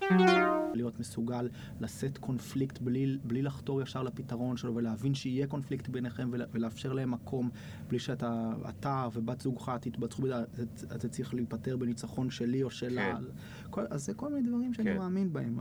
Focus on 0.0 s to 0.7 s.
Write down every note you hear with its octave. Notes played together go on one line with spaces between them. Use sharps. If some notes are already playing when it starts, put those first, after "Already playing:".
G4
F#3
F#4
F4
D#4